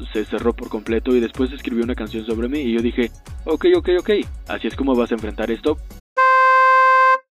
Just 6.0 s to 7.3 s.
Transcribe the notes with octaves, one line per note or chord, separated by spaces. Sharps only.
C5